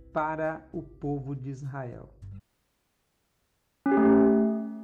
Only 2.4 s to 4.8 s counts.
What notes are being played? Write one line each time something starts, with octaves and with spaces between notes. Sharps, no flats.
C#4
G4
A3